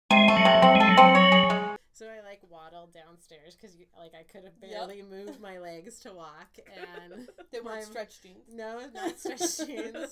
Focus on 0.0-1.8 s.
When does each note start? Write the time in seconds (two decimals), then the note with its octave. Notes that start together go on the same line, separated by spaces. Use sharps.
0.11 C3 G#3
0.28 A3
0.37 F#3
0.45 C3
0.62 F#3 C4
0.75 G#3 A4
0.89 F#3
0.97 C4
1.15 C#5
1.32 G#4
1.50 G#3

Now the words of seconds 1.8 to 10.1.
So I like waddled downstairs because like I could have barely moved my legs to walk, and they weren't my- stretch jeans no, not stretch jeans.